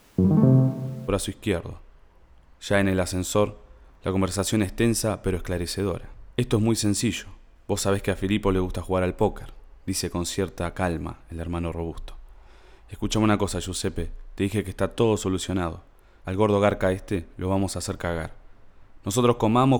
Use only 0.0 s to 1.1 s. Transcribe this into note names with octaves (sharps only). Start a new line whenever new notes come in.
F#2
G3
D#3
A3
C3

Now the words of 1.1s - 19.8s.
brazo izquierdo. Ya en el ascensor, la conversación es tensa pero esclarecedora. Esto es muy sencillo. Vos sabés que a Filipo le gusta jugar al póker, dice con cierta calma el hermano robusto. Escuchame una cosa, Giuseppe. Te dije que está todo solucionado. Al gordo garca este lo vamos a hacer cagar. Nosotros comamos,